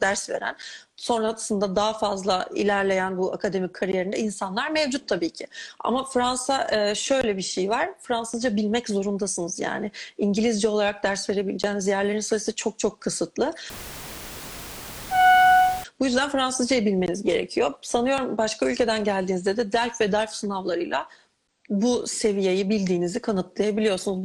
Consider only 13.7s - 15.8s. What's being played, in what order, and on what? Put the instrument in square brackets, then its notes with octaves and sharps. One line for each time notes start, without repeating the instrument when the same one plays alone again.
[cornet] F#5